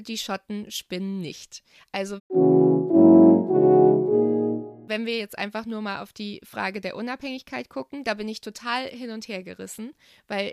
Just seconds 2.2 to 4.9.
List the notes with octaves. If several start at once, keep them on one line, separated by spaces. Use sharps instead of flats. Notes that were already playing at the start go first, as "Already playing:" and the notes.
C#3 E3 A#3 C#4 F#4
G#2 F#3 A#3 C#4 E4
C#3 E3 G#3 D#4 F#4
A#2 A#3 D#4 G#4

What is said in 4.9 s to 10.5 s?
wenn wir jetzt einfach nur mal auf die Frage der Unabhängigkeit gucken, da bin ich total hin und her gerissen, weil